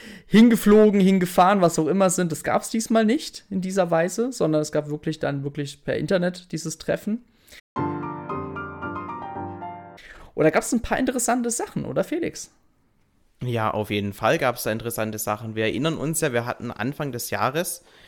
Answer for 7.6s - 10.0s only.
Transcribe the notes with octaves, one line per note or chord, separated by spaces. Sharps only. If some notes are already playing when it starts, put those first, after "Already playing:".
G2 D3 F3 A5 C6
A#5 D6
F2 D3 G3 C6 D#6
D6 F6
G2 F3 D6 F6
C6 D#6
A#5 D6
G5 A#5
G2 F3 G5 A#5
F5 A5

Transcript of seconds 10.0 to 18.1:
Oder gab es ein paar interessante Sachen, oder Felix? Ja, auf jeden Fall gab es da interessante Sachen. Wir erinnern uns ja, wir hatten Anfang des Jahres